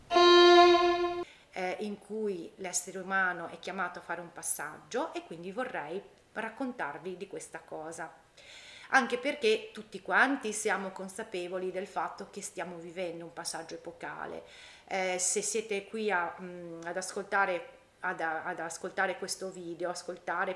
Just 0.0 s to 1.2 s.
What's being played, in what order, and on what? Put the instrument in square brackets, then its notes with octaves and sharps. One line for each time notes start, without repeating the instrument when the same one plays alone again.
[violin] F4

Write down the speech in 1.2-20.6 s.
eh, in cui l'essere umano è chiamato a fare un passaggio e quindi vorrei raccontarvi di questa cosa. Anche perché tutti quanti siamo consapevoli del fatto che stiamo vivendo un passaggio epocale. Eh, se siete qui a, mh, mm, ad ascoltare ad, ad, ascoltare questo video, ascoltare,